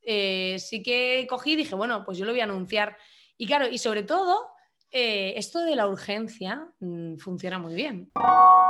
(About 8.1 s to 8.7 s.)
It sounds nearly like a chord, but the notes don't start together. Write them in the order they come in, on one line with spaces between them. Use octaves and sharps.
D6 A#5 F#5 C#6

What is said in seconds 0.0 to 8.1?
Eh, sí que cogí y dije, bueno, pues yo lo voy a anunciar. Y claro, y sobre todo, eh, esto de la urgencia mm, funciona muy bien.